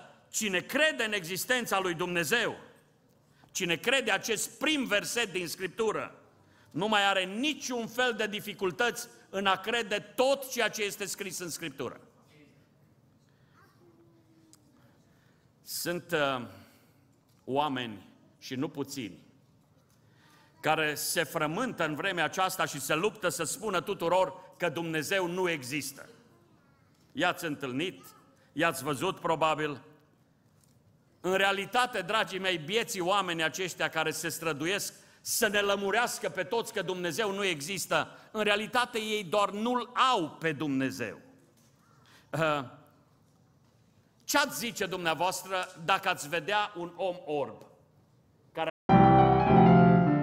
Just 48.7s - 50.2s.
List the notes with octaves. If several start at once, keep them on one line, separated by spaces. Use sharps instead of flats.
C2 C3 E3 G3 G5
G5
F#5
G5
G#5
D2 C3 F3 G5
F#5
F5
D3